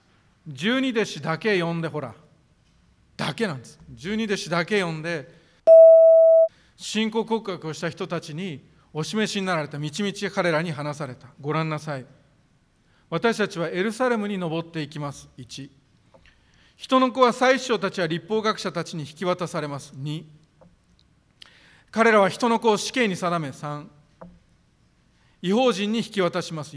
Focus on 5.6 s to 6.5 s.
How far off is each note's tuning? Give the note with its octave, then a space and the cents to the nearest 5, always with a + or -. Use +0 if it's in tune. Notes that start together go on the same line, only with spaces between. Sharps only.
E5 -20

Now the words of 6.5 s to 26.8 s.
信仰告白をした人たちにお示しになられた道々彼らに話された。ご覧なさい。私たちはエルサレムに登っていきます。1人の子は祭司長たちは立法学者たちに引き渡されます。2彼らは人の子を死刑に定め。3違法人に引き渡します。